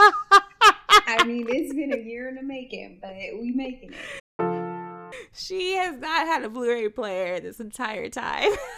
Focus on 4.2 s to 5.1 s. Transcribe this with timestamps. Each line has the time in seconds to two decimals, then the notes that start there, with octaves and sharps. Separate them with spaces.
4.39 F3 A4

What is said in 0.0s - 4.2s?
I mean, it's been a year in the making, but we making it.